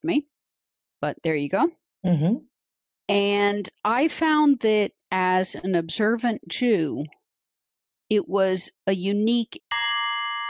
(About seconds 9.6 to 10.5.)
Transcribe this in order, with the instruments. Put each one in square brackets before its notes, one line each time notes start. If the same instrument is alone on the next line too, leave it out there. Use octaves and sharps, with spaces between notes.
[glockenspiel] A#5 D6 G#6 A#6 C7 F#7